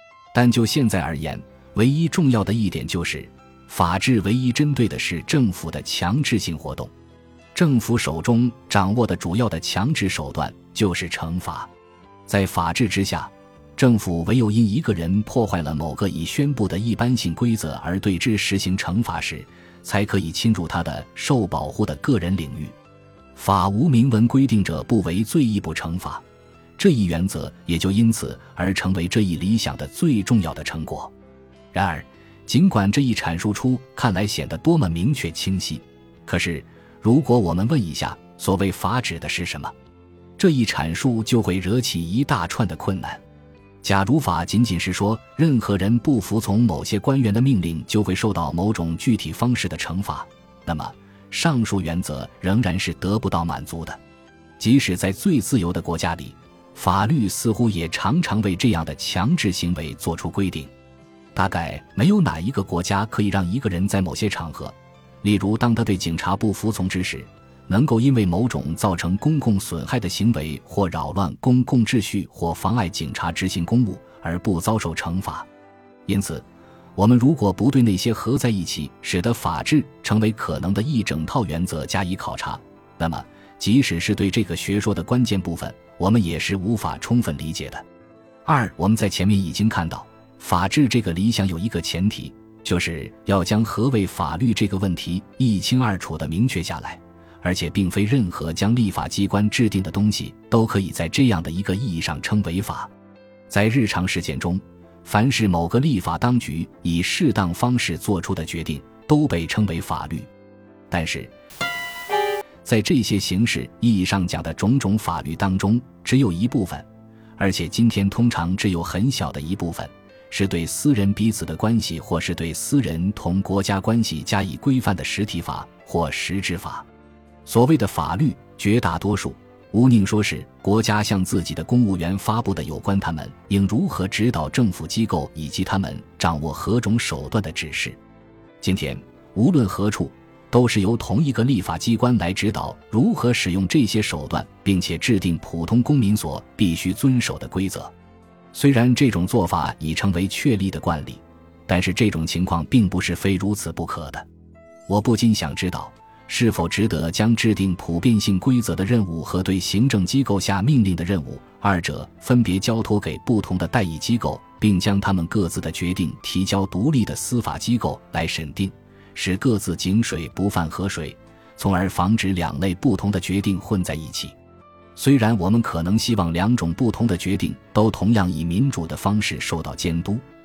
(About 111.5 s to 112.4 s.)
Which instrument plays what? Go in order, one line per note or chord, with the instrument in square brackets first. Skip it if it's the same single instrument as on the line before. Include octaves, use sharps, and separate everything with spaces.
[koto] F5 [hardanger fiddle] B5
[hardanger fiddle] G4 D5 [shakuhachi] G#4 [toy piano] F#5 G#5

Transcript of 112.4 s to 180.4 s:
在这些形式意义上讲的种种法律当中，只有一部分，而且今天通常只有很小的一部分。是对私人彼此的关系，或是对私人同国家关系加以规范的实体法或实质法。所谓的法律，绝大多数无宁说是国家向自己的公务员发布的有关他们应如何指导政府机构以及他们掌握何种手段的指示。今天无论何处，都是由同一个立法机关来指导如何使用这些手段，并且制定普通公民所必须遵守的规则。虽然这种做法已成为确立的惯例，但是这种情况并不是非如此不可的。我不禁想知道，是否值得将制定普遍性规则的任务和对行政机构下命令的任务，二者分别交托给不同的代议机构，并将他们各自的决定提交独立的司法机构来审定，使各自井水不犯河水，从而防止两类不同的决定混在一起。虽然我们可能希望两种不同的决定都同样以民主的方式受到监督，